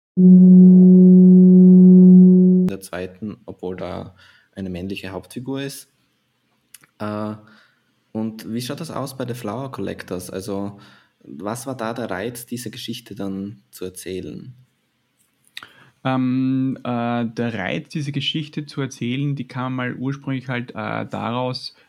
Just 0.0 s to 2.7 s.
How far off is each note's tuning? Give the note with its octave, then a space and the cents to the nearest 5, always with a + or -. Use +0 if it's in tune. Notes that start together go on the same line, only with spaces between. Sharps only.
F#3 -15